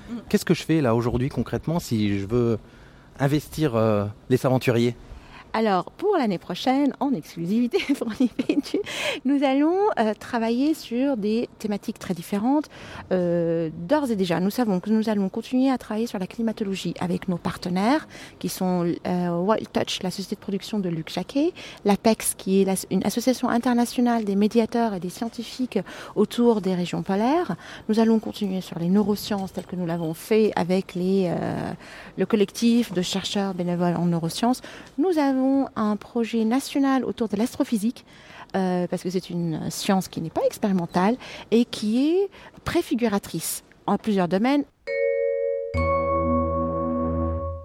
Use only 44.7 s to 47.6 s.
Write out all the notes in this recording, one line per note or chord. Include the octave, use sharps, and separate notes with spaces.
A#4 C#5
E2 C#5 C#6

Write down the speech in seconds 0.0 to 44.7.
Mm. Qu'est-ce que je fais là aujourd'hui concrètement si je veux investir euh, les aventuriers? Alors, pour l'année prochaine, en exclusivité pour l'IPEDU, nous allons euh, travailler sur des thématiques très différentes. Euh, D'ores et déjà, nous savons que nous allons continuer à travailler sur la climatologie avec nos partenaires, qui sont euh, Wild Touch, la société de production de Luc Jacquet, l'APEX, qui est une association internationale des médiateurs et des scientifiques autour des régions polaires. Nous allons continuer sur les neurosciences, telles que nous l'avons fait avec le collectif de chercheurs bénévoles en neurosciences. Un projet national autour de l'astrophysique, euh, parce que c'est une science qui n'est pas expérimentale et qui est préfiguratrice en plusieurs domaines.